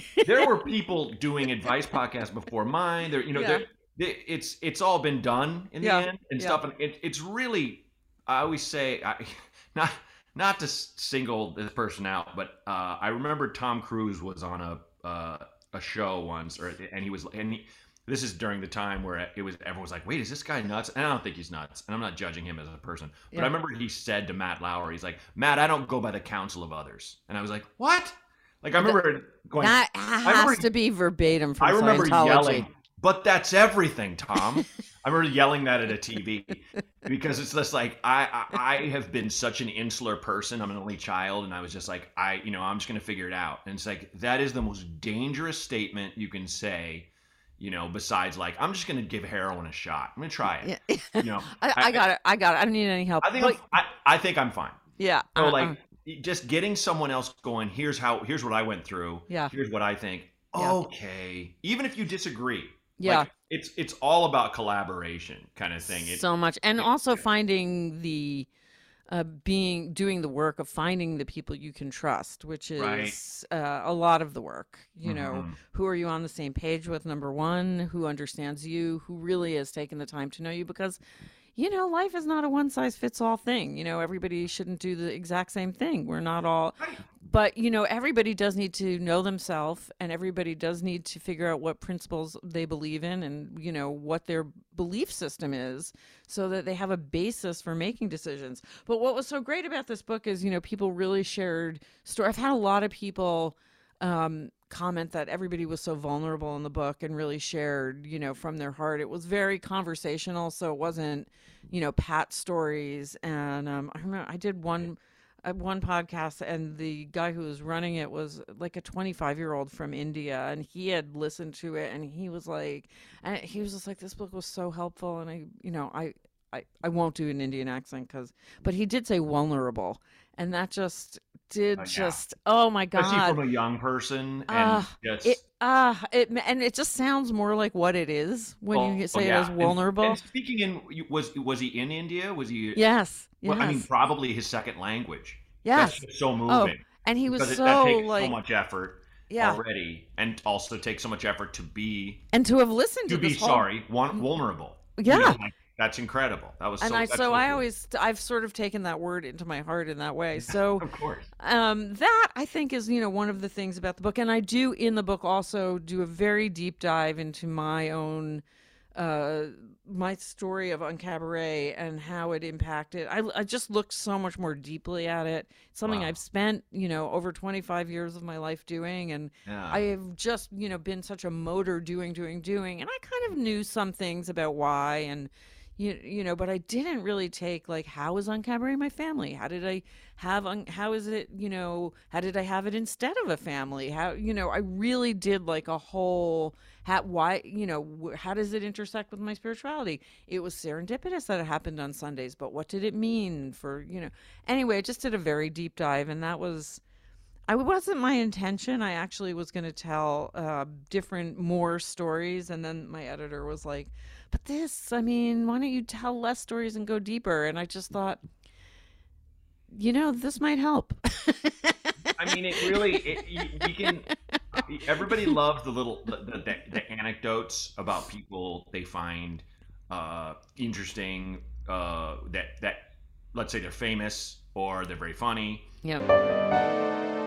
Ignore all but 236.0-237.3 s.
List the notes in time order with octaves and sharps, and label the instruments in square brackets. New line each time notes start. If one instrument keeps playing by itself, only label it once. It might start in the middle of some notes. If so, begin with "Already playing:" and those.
Already playing: [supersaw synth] G2 D3 G3 C4 [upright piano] C5
[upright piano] D5
D#5
[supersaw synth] A3 D#4 A4 C5 [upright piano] F#5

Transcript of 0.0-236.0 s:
there were people doing advice podcasts before mine. There, you know, Yeah. there, there- it's it's all been done in Yeah, the end and yeah. stuff. And it, it's really, I always say, I, not not to single this person out, but uh, I remember Tom Cruise was on a uh, a show once, or and he was and he. This is during the time where it was everyone was like, "Wait, is this guy nuts?" And I don't think he's nuts, and I'm not judging him as a person. But Yeah. I remember he said to Matt Lauer, "He's like, Matt, I don't go by the counsel of others," and I was like, "What?" Like I remember going, that remember- has to be verbatim from I remember Scientology. yelling, but that's everything, Tom. I remember yelling that at a TV because it's just like I, I I have been such an insular person. I'm an only child, and I was just like I you know I'm just gonna figure it out. And it's like that is the most dangerous statement you can say. You know, besides like I'm just gonna give heroin a shot. I'm gonna try it. Yeah. You know, I, I got it. I got it. I don't need any help. I think But- I'm, I, I think I'm fine. yeah. So uh, like just getting someone else going. Here's how. Here's what I went through. Yeah. Here's what I think. Yeah. Okay. Even if you disagree. Yeah. Like, it's it's all about collaboration kind of thing. It, so much and it- also yeah. finding the uh, being doing the work of finding the people you can trust which Right. is uh, a lot of the work you know Mhm. who are you on the same page with number one who understands you who really has taken the time to know you because you know life is not a one size fits all thing you know everybody shouldn't do the exact same thing we're not all Right. But you know everybody does need to know themselves and everybody does need to figure out what principles they believe in and you know what their belief system is so that they have a basis for making decisions but what was so great about this book is you know people really shared story i've had a lot of people um, comment that everybody was so vulnerable in the book and really shared, you know, from their heart. It was very conversational, so it wasn't, you know, pat stories. And um, I remember I did one. Uh, One podcast, and the guy who was running it was like a 25 year old from India, and he had listened to it, and he was like, and he was just like, this book was so helpful, and I, you know, I, I, I won't do an Indian accent because, but he did say vulnerable, and that just did Oh, yeah. just, oh my god, especially from a young person, and Ah, that's it ah it and it just sounds more like what it is when Oh, you oh, say yeah. it as vulnerable. And, speaking in, was was he in India? Was he? yes, yes, Well, I mean, probably his second language. yes. So Oh, moving. and he was it, so takes like so much effort yeah, already, and also takes so much effort to be and to have listened to to, be whole- sorry, vulnerable. You Yeah. know, like, that's incredible. That was And so, I that's so I always I've sort of taken that word into my heart in that way. So of course. um, that I think is you know one of the things about the book, and I do in the book also do a very deep dive into my own uh, my story of Uncabaret and how it impacted. I, I just looked so much more deeply at it. It's something Wow. I've spent you know over 25 years of my life doing, and Yeah. I have just you know been such a motor doing doing doing, and I kind of knew some things about why and you you know but i didn't really take like how is uncabaret my family? How did i have on how is it you know how did i have it instead of a family? How you know i really did like a whole how why you know how does it intersect with my spirituality? It was serendipitous that it happened on sundays but what did it mean for you know? Anyway i just did a very deep dive and that was I wasn't my intention. I actually was going to tell uh, different, more stories, and then my editor was like, "But this, I mean, why don't you tell less stories and go deeper?" And I just thought, you know, this might help. I mean, it really, it, you, you can. Everybody loves the little the, the, the anecdotes about people they find uh, interesting. Uh, that that let's say they're famous or they're very funny Yeah.